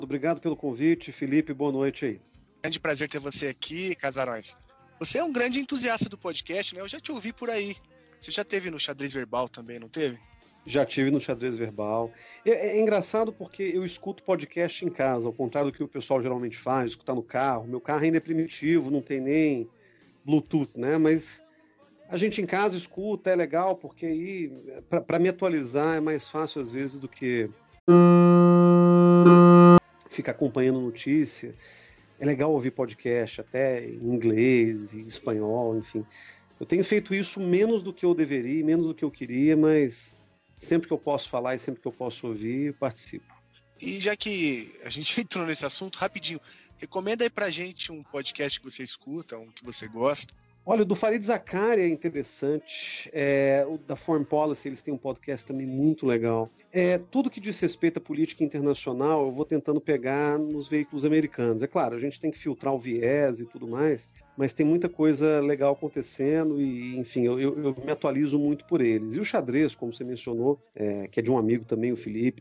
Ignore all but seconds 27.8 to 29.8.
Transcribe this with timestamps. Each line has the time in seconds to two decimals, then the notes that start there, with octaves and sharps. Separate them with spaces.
27.88 F3
29.25 F3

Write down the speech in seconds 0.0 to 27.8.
Obrigado pelo convite. Felipe, boa noite aí. Grande prazer ter você aqui, Casarões. Você é um grande entusiasta do podcast, né? Eu já te ouvi por aí. Você já teve no xadrez verbal também, não teve? Já tive no xadrez verbal. É, é, engraçado porque eu escuto podcast em casa, ao contrário do que o pessoal geralmente faz, escutar no carro. Meu carro ainda é primitivo, não tem nem Bluetooth, né? Mas a gente em casa escuta, é legal, porque aí, para me atualizar, é mais fácil às vezes do que